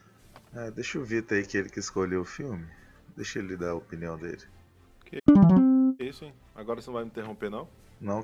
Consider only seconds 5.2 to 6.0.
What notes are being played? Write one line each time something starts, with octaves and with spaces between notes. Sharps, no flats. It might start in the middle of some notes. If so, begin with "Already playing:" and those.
D4
G3
E3
F#3
C4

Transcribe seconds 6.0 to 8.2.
isso, hein? Agora você não vai me interromper, não? Não,